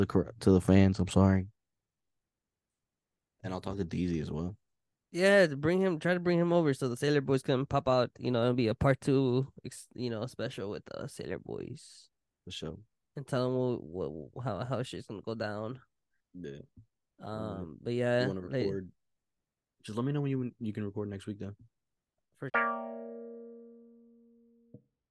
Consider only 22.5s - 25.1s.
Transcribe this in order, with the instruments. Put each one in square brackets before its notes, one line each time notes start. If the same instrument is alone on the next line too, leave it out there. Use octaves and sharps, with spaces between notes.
[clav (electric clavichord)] A#3 A#4 C#5 D5 E5 G5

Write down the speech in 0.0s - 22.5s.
the to the fans. I'm sorry. And I'll talk to DZ as well. Yeah, bring him. Try to bring him over so the Sailor Boys can pop out. You know, it'll be a part two. You know, special with the Sailor Boys, For sure. And tell them what, what how how shit's gonna go down. Yeah. Um, but yeah, want to record? Just let me know when you you can record next week. Then for